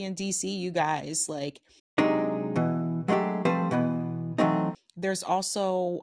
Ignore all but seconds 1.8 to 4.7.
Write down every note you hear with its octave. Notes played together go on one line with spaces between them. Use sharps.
C3 F#3 G#3 D4 D#4
B2 E3
F#3 G#3 A3 D4 G4
F3 G3 A3 C4 B4 C5
B2 E3 B3
E3 F#3 A3 C4 D#4